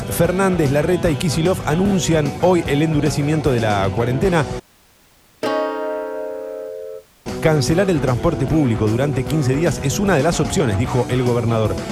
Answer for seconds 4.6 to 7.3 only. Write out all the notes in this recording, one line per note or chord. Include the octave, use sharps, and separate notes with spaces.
C#4 D#4 A4 C5 D#5